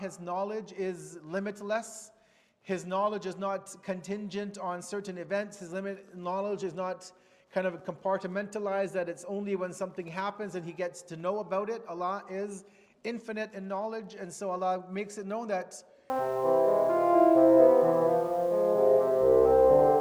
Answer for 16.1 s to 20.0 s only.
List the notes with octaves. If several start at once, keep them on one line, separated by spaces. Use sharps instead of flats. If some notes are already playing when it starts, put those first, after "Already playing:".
Already playing: C4
C3
E3
G#3
F4
E4
C3
B3
E3
F3
F3
G#3
C3
C3
C2
C4
D3